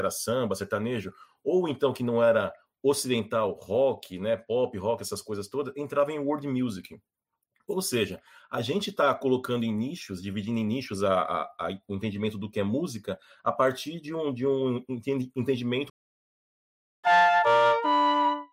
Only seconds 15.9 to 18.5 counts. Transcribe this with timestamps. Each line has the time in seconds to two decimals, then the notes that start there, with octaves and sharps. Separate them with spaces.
17.06 F5 A5
17.45 A#4 D5
17.85 D4 B5